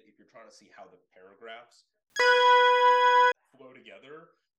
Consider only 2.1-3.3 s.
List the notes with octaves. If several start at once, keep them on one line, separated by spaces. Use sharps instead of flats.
B4 G#6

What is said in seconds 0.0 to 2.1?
If you're trying to see how the paragraphs